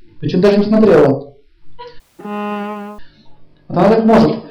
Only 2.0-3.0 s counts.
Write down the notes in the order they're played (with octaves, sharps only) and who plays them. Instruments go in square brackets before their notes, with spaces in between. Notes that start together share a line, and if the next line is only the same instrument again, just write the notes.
[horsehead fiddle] G#3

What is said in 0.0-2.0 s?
Причем даже не смотрела. Вот